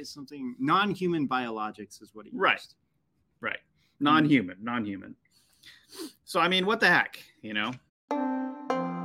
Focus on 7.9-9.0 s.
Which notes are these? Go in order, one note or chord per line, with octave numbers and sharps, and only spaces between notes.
C4 D4
F3 C4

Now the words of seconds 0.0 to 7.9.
Something non-human biologics is what he Right. used. Right, right. non-human, non-human. So I mean, what the heck, you know?